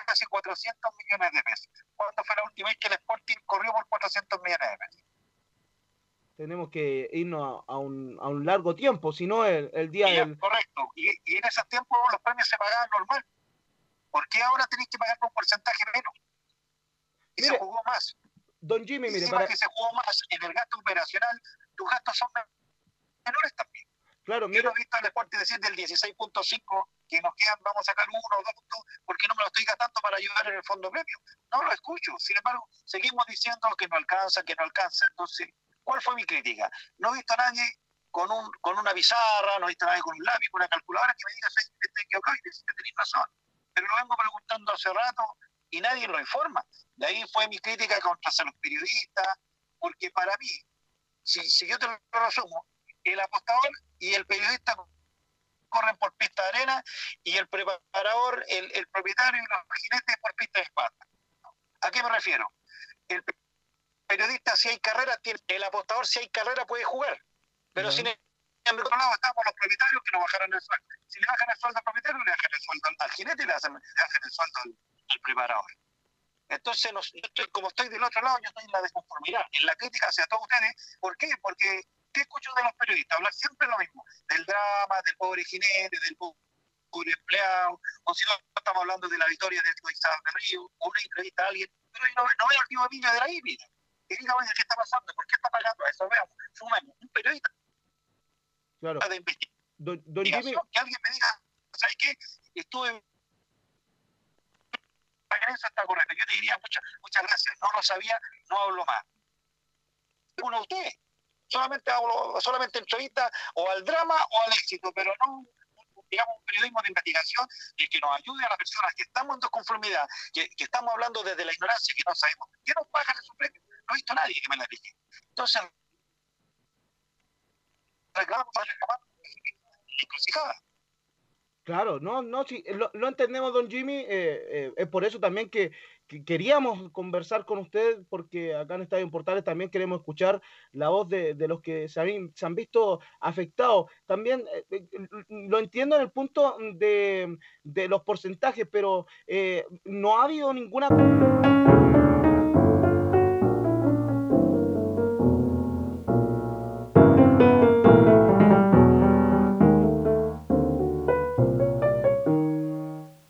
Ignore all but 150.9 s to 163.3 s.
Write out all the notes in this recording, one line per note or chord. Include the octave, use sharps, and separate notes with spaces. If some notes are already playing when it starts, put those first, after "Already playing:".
Already playing: A1 G2 D#3
C#4
C4
C#4
E1 D2 C#3 E3 C#4
D4
D#4
G1 F2 D3 E4
F4
F#4
A#1 A#2 F#4
E4
C#4
D4
C#4
G1 G2 E3 C4
A#3
A3
A#3
F1 E2 B2
B1 A#2
G#1 F#2 C#3 E3 A#3
C4
B3
A#3
B1 A2 E3 A#3
A3
G3
G#3
G3
E1 E2 B2 F#3
G3
G3
D#2 D#3 G#3
A3
A3
D#2 D3 C4
F#4
B4
C2 A#2 C5
C#5
D5
C#5
D#3